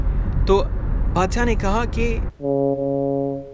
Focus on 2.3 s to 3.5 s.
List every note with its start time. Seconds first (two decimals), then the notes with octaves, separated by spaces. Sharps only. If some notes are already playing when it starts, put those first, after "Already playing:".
2.42 C#3
2.77 C#3